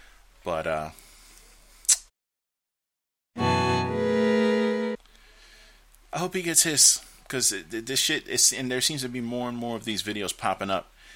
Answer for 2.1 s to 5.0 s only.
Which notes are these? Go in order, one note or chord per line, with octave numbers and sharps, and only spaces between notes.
F#2 B2 E3 F#4 G#5 A5
A3 G#4 A#4 B4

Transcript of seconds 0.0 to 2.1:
but uh,